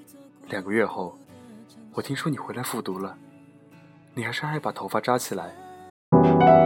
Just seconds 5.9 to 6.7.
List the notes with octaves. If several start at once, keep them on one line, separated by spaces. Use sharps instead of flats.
F#2 E3 G3 B3
F#5
E5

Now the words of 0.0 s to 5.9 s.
两个月后，我听说你回来复读了，你还是爱把头发扎起来，